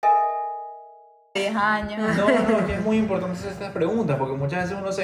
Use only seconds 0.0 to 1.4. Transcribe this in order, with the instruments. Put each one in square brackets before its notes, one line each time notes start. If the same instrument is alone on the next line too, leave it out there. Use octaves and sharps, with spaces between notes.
[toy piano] A4 A#4 D#5 E5 G#5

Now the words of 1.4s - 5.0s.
10 años. No, no, es que es muy importante hacer estas preguntas porque muchas veces uno se